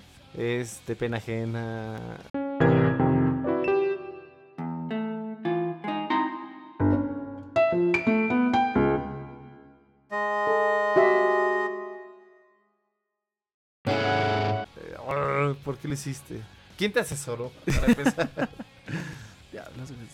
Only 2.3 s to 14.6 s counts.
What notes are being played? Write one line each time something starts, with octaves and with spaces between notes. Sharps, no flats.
C#4
A1 C3 E3 A#4 G#6
F2 C3 D#3 C4
E4 F#4 B4 D5
G4 E7
E2
A3
E3 F4
G#3 D#4
C4 D#4 E4 A#5 C6
G1
C#4
E5
F3
D7
A3
B3
G5
C#2
G#3 D#5
A4
F#4 G4 E5
G#2 C#4 E4 G#4 A4 F#5